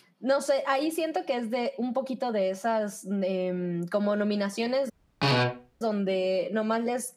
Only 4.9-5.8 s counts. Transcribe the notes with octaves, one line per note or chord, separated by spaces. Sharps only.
C#3
B2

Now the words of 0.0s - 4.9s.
no sé, ahí siento que es de un poquito de esas em, como nominaciones